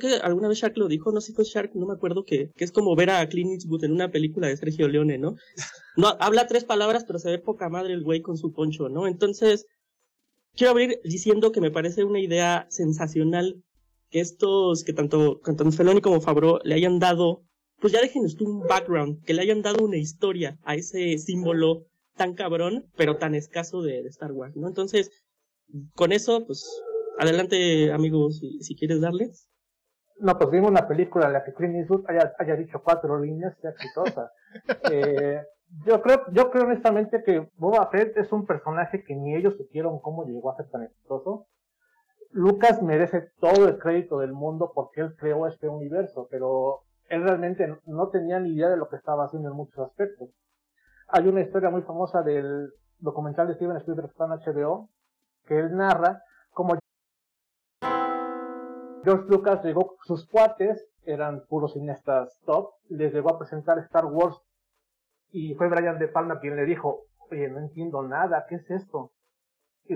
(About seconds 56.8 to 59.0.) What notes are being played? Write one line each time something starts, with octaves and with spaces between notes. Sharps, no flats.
B3 C4 E4